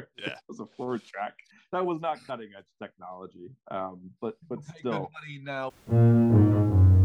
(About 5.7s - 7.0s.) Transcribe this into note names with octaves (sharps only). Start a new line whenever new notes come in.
A#2
G#2
F#2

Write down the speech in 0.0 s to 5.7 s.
Yeah, it was a four track. That was not cutting edge technology. Um, but but still, money now.